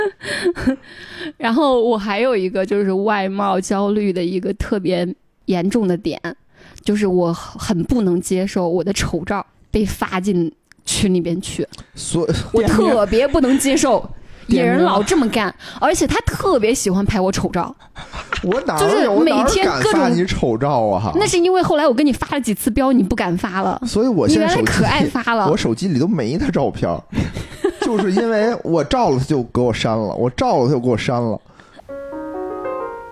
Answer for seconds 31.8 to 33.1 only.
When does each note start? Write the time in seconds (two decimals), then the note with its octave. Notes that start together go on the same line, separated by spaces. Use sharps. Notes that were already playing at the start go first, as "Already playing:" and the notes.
31.89 C#4
32.12 D#4
32.34 F#4
32.50 G#4
32.65 C5
32.80 A#4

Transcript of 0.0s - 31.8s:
然后我还有一个就是外貌焦虑的一个特别严重的点，就是我很不能接受我的丑照被发进群里边去，所以 我特别不能接受。野人老这么干，而且他特别喜欢拍我丑照，我哪就是每天敢各种发你丑照啊？那是因为后来我跟你发了几次标，你不敢发了。所以我现在手机可爱发了我，手机里都没他照片，就是因为我照了他就给我删了，我照了他就给我删了，